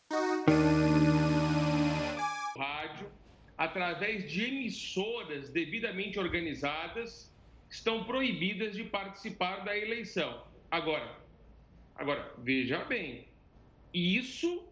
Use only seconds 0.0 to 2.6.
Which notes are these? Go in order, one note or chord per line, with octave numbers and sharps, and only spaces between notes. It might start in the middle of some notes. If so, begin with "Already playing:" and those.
D#4 F#4
D#2 D#3 D4 D#7
G#5 D6